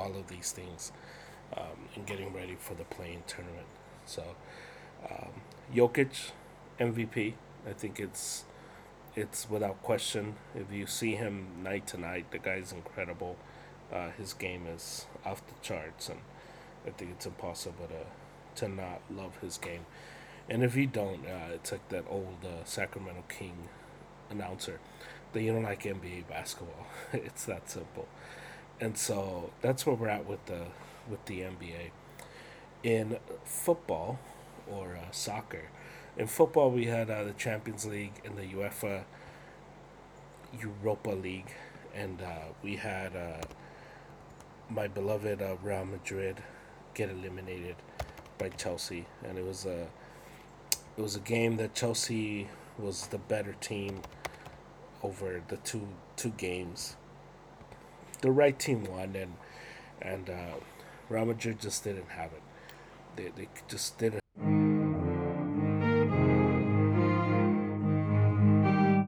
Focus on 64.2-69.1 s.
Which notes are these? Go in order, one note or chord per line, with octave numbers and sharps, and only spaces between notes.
G#2 D#3
F2 D3
G#2 D#3
A#3 A#4
F2 C3 D#3 G#3 G#4
G#2 D#3
F3 F4
G#2 D#3
G#2 D#3
G#2 G#3
G#2 D#3
G3 G4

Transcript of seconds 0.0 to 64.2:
all of these things um, and getting ready for the play-in tournament. So, um, Jokic MVP. I think it's it's without question. If you see him night to night, the guy's incredible. Uh, his game is off the charts, and I think it's impossible to to not love his game. And if you don't, uh, it's like that old uh, Sacramento King announcer that you don't like NBA basketball. it's that simple. And so that's where we're at with the with the NBA. In football or uh, soccer, In football, we had uh, the Champions League and the UEFA Europa League, and uh, we had uh, my beloved uh, Real Madrid get eliminated by Chelsea, and it was a it was a game that Chelsea was the better team over the two two games. The right team won, and and uh, Madrid just didn't have it. They they just didn't